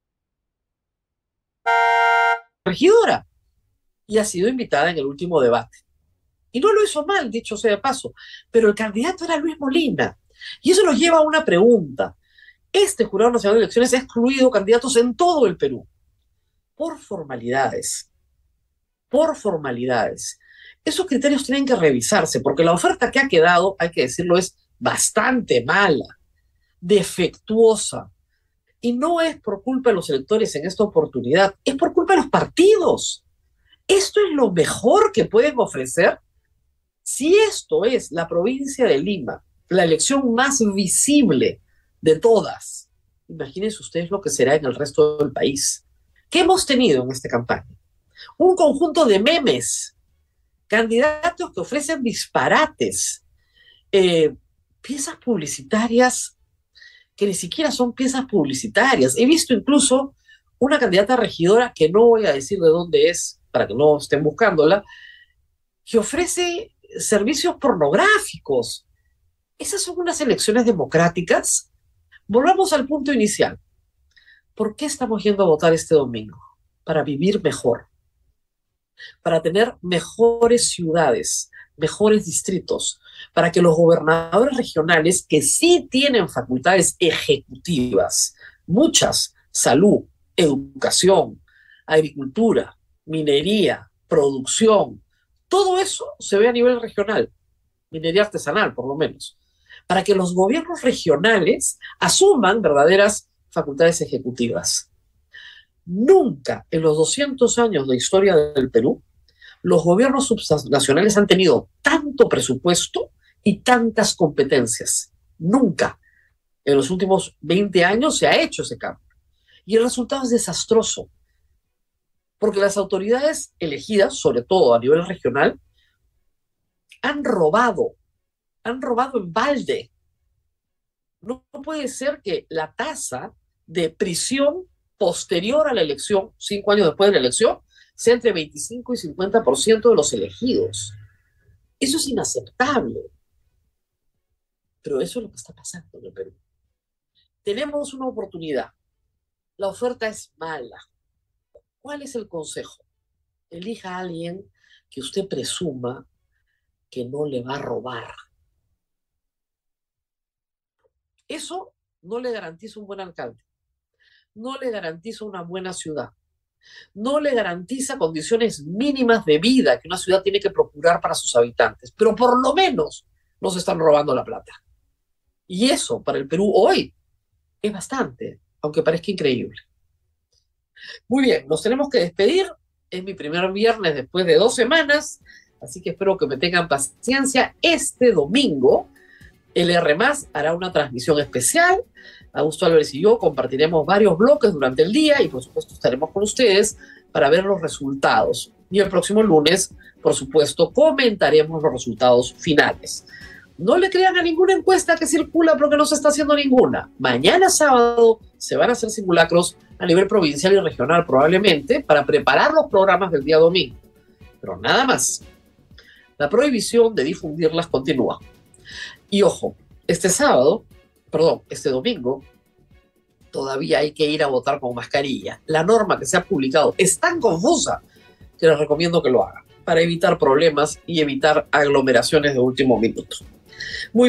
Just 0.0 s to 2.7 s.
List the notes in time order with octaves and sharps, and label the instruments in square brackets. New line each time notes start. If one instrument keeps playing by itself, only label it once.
[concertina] A#4 F5 G5